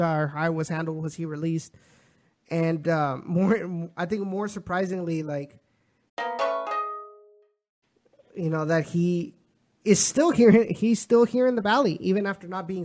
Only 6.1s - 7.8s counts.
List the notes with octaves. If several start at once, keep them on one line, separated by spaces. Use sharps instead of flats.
A#3 B3
A3 C#4 B4 C#6
G#4 D#5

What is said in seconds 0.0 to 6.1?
or how it was handled. Was he released? And uh, more, I think more surprisingly, like